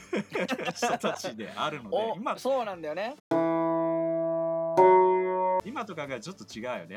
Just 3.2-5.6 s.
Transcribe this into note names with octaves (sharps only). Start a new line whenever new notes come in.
E3
F#3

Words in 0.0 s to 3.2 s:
人たちであるのでお今そうなんだよね。